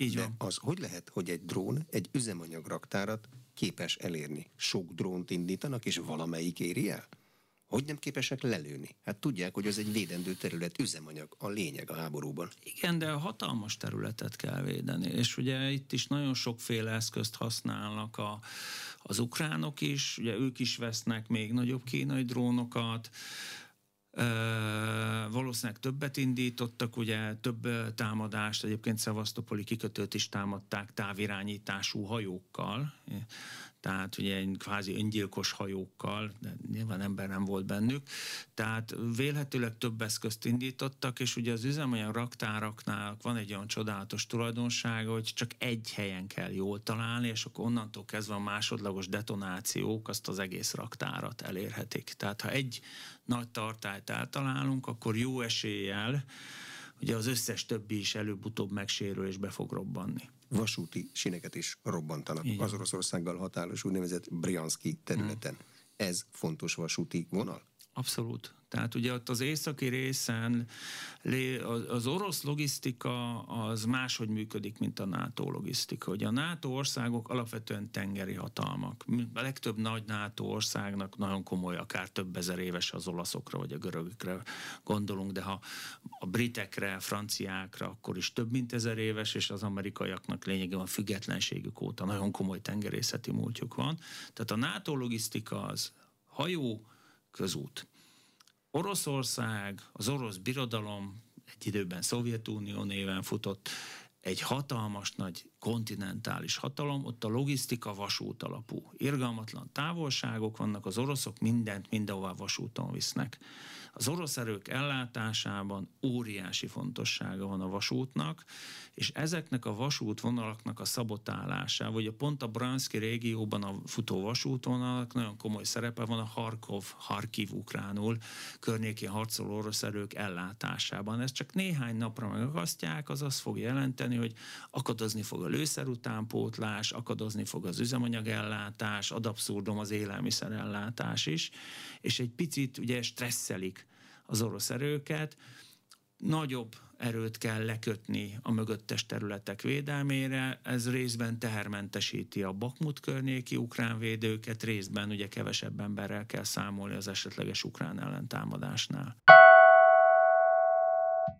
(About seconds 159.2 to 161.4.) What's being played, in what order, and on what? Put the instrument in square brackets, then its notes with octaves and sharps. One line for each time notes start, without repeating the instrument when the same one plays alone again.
[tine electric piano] E5 F#5 C#6 F#6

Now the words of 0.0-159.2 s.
Így De van. az hogy lehet, hogy egy drón egy üzemanyagraktárat képes elérni? Sok drónt indítanak, és valamelyik éri el? Hogy nem képesek lelőni? Hát tudják, hogy az egy védendő terület, üzemanyag, a lényeg a háborúban. Igen, de a hatalmas területet kell védeni, és ugye itt is nagyon sokféle eszközt használnak a, az ukránok is, ugye ők is vesznek még nagyobb kínai drónokat, valószínűleg többet indítottak, ugye több támadást, egyébként Szevasztopoli kikötőt is támadták távirányítású hajókkal, tehát ugye egy kvázi öngyilkos hajókkal, de nyilván ember nem volt bennük, tehát vélhetőleg több eszközt indítottak, és ugye az üzemanyag raktáraknál van egy olyan csodálatos tulajdonsága, hogy csak egy helyen kell jól találni, és akkor onnantól kezdve a másodlagos detonációk azt az egész raktárat elérhetik. Tehát ha egy nagy tartályt eltalálunk, akkor jó eséllyel ugye az összes többi is előbb-utóbb megsérül és be fog robbanni vasúti sineket is robbantanak Igen. az Oroszországgal határos úgynevezett Brianski területen. Hmm. Ez fontos vasúti vonal? Abszolút. Tehát ugye ott az északi részen az orosz logisztika az máshogy működik, mint a NATO logisztika. Ugye a NATO országok alapvetően tengeri hatalmak. A legtöbb nagy NATO országnak nagyon komoly, akár több ezer éves az olaszokra vagy a görögökre gondolunk, de ha a britekre, a franciákra, akkor is több mint ezer éves, és az amerikaiaknak lényegében a függetlenségük óta nagyon komoly tengerészeti múltjuk van. Tehát a NATO logisztika az hajó, közút. Oroszország, az orosz birodalom egy időben Szovjetunió néven futott, egy hatalmas nagy kontinentális hatalom, ott a logisztika vasút alapú. Irgalmatlan távolságok vannak, az oroszok mindent mindenhová vasúton visznek. Az orosz erők ellátásában óriási fontossága van a vasútnak, és ezeknek a vasútvonalaknak a szabotálása, vagy a pont a Branszki régióban a futó vasútvonalak nagyon komoly szerepe van a Harkov, Harkiv ukránul környéki harcoló orosz erők ellátásában. Ez csak néhány napra megakasztják, az azt fog jelenteni, hogy akadozni fog a lőszer utánpótlás, akadozni fog az üzemanyagellátás, ad abszurdum az élelmiszerellátás is, és egy picit ugye stresszelik az orosz erőket, nagyobb erőt kell lekötni a mögöttes területek védelmére, ez részben tehermentesíti a Bakmut környéki ukrán védőket, részben ugye kevesebb emberrel kell számolni az esetleges ukrán ellentámadásnál.